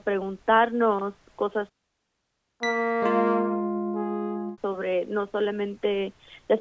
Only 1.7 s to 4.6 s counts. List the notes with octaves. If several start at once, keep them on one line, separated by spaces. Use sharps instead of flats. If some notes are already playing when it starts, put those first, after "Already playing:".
A#3 B6
G#3 F4
G#4